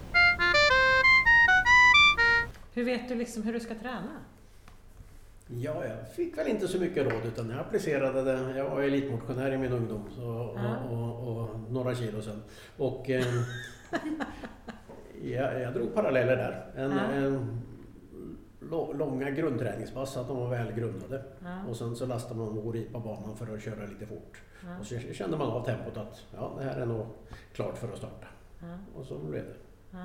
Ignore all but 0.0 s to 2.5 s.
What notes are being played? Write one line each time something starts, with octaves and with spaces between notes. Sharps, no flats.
F5
F4
D5
C5
C6
A#5
F#5
B5
D6
A#4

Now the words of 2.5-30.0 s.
hur vet du liksom hur du ska träna? Ja, jag fick väl inte så mycket råd utan jag applicerade det. Jag var elitmotionär i min ungdom så, Ja. och, och, och några kilo sen. Och eh, jag, jag drog paralleller där. En, Ja. en långa grundträningspass, så att de var väl grundade. Ja. Och sen så lastar man och ripa banan för att köra lite fort. Ja. Och så kände man av tempot att ja, det här är nog klart för att starta. Ja. Och så blev det.